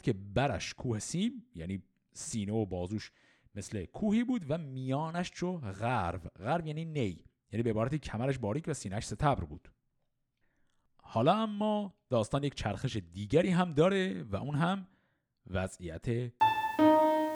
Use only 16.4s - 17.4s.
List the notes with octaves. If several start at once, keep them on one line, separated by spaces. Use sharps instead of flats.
A5
D#4